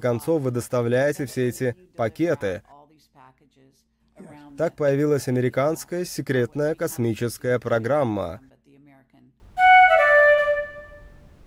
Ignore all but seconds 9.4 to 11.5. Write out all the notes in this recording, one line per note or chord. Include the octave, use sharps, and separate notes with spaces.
F#5
E5
D5
D5